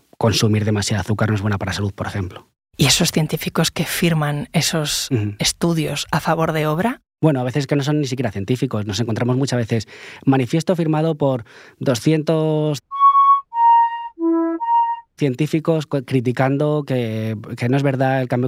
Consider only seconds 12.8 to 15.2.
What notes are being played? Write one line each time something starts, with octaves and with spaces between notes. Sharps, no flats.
C#6
A#5
E4
A#5